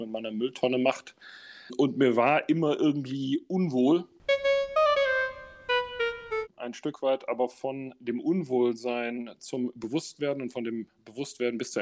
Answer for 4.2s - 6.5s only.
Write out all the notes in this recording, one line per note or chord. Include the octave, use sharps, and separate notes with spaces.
C#5
C#5
D#5
D5
C#5
C5
B4
A#4
A4